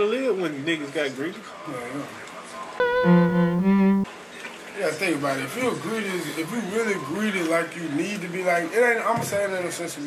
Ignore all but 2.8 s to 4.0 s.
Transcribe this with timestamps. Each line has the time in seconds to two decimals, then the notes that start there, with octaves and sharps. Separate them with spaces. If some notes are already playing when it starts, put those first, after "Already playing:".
Already playing: B4
3.04 F3
3.32 F3
3.62 G3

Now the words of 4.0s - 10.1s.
yeah. You think about it. If you're greedy, if you really greedy like you need to be like, it ain't, I'm saying it in the sense of